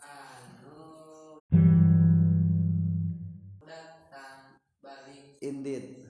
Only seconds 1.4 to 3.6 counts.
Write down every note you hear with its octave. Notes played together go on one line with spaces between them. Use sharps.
G2 E3 F#3 G3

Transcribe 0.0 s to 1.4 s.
anu